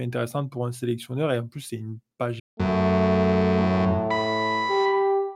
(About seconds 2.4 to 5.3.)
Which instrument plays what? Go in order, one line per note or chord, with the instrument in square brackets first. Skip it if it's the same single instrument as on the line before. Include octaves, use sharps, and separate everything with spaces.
[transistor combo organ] F#2 [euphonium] A3
[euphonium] A2
[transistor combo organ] B5
[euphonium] G4